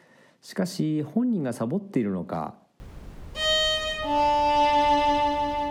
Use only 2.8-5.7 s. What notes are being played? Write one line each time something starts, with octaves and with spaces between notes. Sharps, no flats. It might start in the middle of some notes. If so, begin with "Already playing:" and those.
D#5
D4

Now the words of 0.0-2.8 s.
しかし本人がサボっているのか